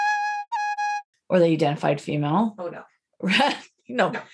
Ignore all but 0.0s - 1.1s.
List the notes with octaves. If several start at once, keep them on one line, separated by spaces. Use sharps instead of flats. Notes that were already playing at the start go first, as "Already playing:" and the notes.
Already playing: G#5
A#5
G#5
G#5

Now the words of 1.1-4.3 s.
or they identified female Oh no. no,